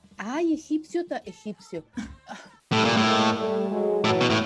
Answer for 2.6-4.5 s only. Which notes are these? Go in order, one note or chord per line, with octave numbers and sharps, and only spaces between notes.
A2 G3 A3
A#2
A2
G#3 A#3
G3 A3
F#3 G#3
A2 E3 F#3
B2
A2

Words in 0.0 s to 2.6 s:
Ay, egipcio, egipcio. Ah,